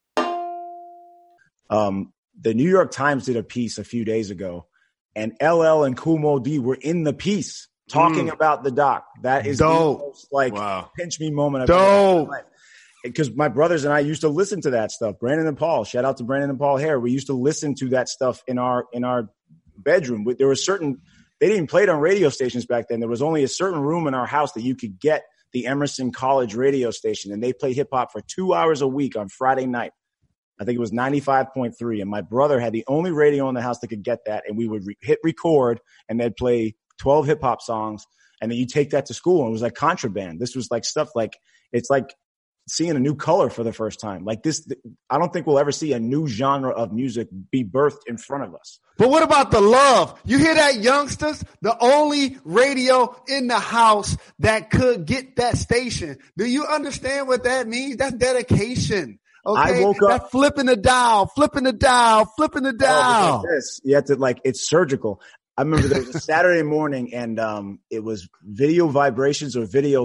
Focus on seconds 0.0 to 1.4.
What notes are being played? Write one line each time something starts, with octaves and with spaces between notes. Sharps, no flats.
F4